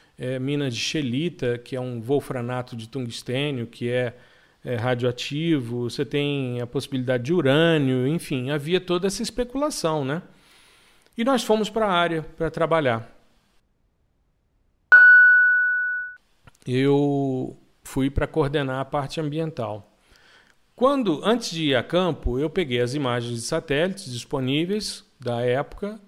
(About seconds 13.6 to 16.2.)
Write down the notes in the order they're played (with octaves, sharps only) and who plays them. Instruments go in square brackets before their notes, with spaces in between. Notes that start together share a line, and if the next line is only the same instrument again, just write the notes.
[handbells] F#6